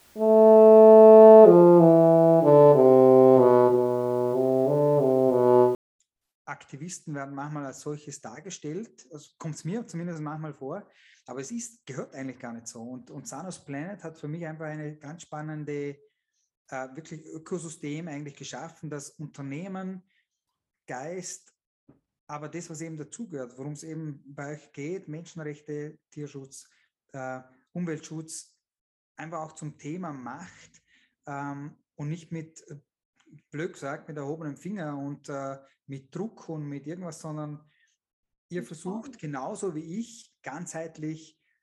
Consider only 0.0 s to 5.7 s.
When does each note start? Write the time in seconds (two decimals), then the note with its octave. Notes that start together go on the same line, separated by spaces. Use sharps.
0.18 A3
1.46 F3
1.79 E3
2.43 D3
2.75 C3
3.40 B2
3.71 B2
4.35 C3
4.68 D3
5.00 C3
5.32 B2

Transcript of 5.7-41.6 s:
Aktivisten werden manchmal als solches dargestellt. Also kommt es mir zumindest manchmal vor. Aber es ist, gehört eigentlich gar nicht so. Und, und Sanos Planet hat für mich einfach eine ganz spannende, äh, wirklich Ökosystem eigentlich geschaffen, das Unternehmen, Geist, aber das, was eben dazugehört, worum es eben bei euch geht, Menschenrechte, Tierschutz, äh, Umweltschutz, einfach auch zum Thema Macht ähm, und nicht mit äh, blöd gesagt, mit erhobenem Finger und äh, mit Druck und mit irgendwas, sondern ihr versucht genauso wie ich ganzheitlich